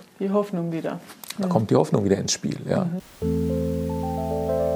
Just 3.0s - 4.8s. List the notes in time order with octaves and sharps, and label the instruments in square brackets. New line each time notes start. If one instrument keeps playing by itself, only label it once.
[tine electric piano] E2 E3 A3 C4 A4
C5
A5
G5
E5
A4 D5
C5 E5
D5